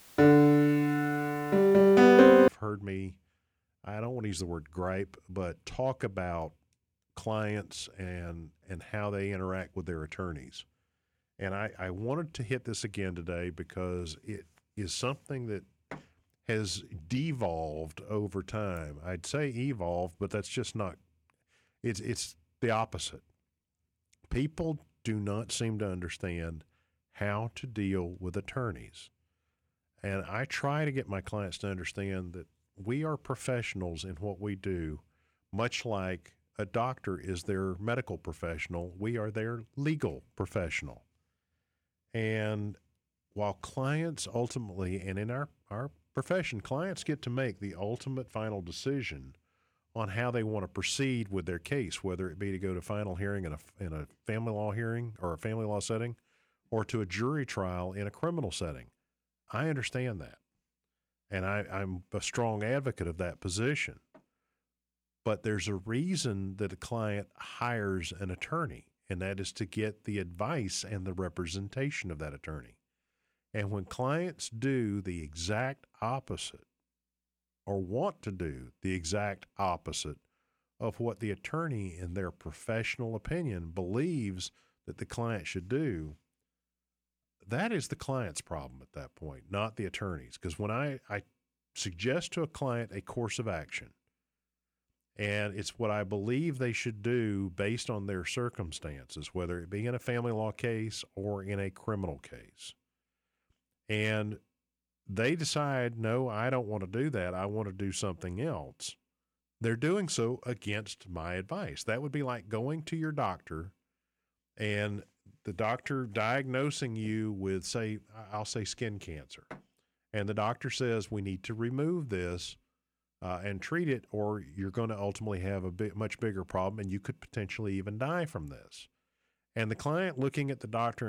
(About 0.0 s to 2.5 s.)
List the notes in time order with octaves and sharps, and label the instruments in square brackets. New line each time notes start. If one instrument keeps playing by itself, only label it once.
[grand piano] D3
G3
G3
B3
C4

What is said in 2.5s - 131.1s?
have heard me, I don't want to use the word gripe, but talk about clients and and how they interact with their attorneys. And I, I wanted to hit this again today because it is something that has devolved over time. I'd say evolved, but that's just not it's it's the opposite. People do not seem to understand how to deal with attorneys. And I try to get my clients to understand that we are professionals in what we do, much like a doctor is their medical professional, we are their legal professional. And while clients ultimately, and in our, our profession, clients get to make the ultimate final decision on how they want to proceed with their case, whether it be to go to final hearing in a, in a family law hearing or a family law setting or to a jury trial in a criminal setting. I understand that. And I, I'm a strong advocate of that position. But there's a reason that a client hires an attorney, and that is to get the advice and the representation of that attorney. And when clients do the exact opposite, or want to do the exact opposite of what the attorney, in their professional opinion, believes that the client should do, that is the client's problem at that point, not the attorney's. Because when I, I suggest to a client a course of action, and it's what I believe they should do based on their circumstances, whether it be in a family law case or in a criminal case. And they decide, no, I don't want to do that. I want to do something else. They're doing so against my advice. That would be like going to your doctor and the doctor diagnosing you with, say, I'll say skin cancer. And the doctor says, we need to remove this uh, and treat it, or you're going to ultimately have a much bigger problem and you could potentially even die from this. And the client looking at the doctor